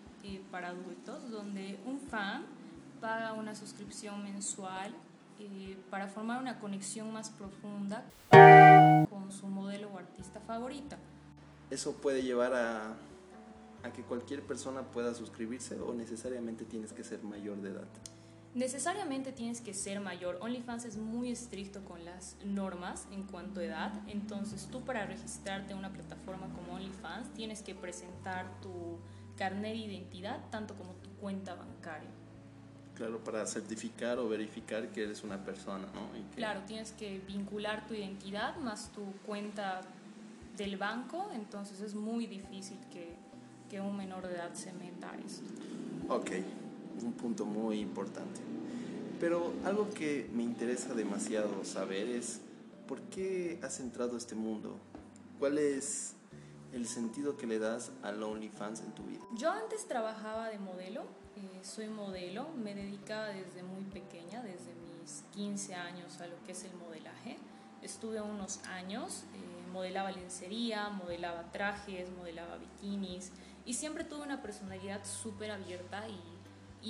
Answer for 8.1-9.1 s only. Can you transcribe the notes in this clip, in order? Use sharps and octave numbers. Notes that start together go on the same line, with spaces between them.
D#3 G4 F#5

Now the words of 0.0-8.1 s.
eh, para adultos donde un fan paga una suscripción mensual eh, para formar una conexión más profunda